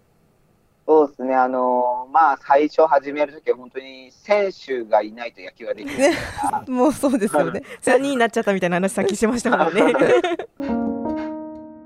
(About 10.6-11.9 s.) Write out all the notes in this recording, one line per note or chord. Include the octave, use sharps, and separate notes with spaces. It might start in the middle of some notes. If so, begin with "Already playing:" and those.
Already playing: C#4 D#4
A#3
A#3
D#4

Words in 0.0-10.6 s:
そうですね、あのまあ、最初始めるときは本当に選手がいないと野球ができない。もうそうですよね、 3人になっちゃったみたいな話、さっきしましたもんね。